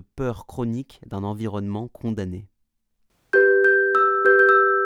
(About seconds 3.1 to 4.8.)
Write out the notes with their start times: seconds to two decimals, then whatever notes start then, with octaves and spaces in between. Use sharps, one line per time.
3.33 G4 B4 G6
3.64 G6
3.95 E6
4.25 G4 B4 G6
4.39 G6
4.49 E6